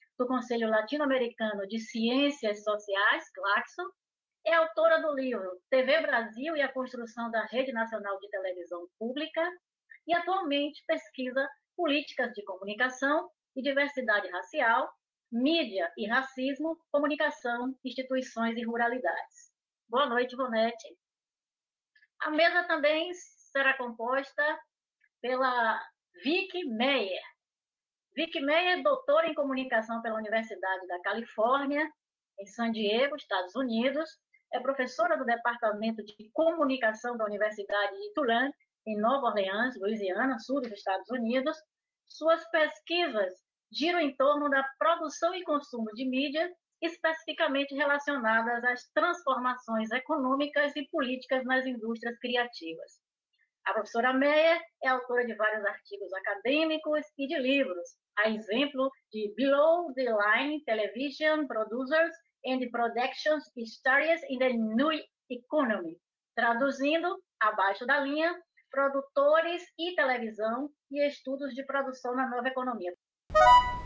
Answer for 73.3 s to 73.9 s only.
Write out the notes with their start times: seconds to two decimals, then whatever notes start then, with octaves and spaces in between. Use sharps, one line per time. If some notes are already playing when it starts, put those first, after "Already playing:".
73.35 D#5
73.40 F#5
73.46 B5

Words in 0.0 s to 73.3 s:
do Conselho Latino-Americano de Ciências Sociais, CLACSO, é autora do livro TV Brasil e a Construção da Rede Nacional de Televisão Pública e atualmente pesquisa políticas de comunicação e diversidade racial, mídia e racismo, comunicação, instituições e ruralidades. Boa noite, Bonete. A mesa também será composta pela Vicky Meyer. Vicky Meyer é doutora em comunicação pela Universidade da Califórnia, em San Diego, Estados Unidos, é professora do Departamento de Comunicação da Universidade de Tulane, em Nova Orleans, Louisiana, sul dos Estados Unidos. Suas pesquisas giram em torno da produção e consumo de mídia, especificamente relacionadas às transformações econômicas e políticas nas indústrias criativas. A professora Meyer é autora de vários artigos acadêmicos e de livros, a exemplo de Below the Line Television Producers and Production Stories in the New Economy, traduzindo, abaixo da linha, produtores e televisão e estudos de produção na nova economia.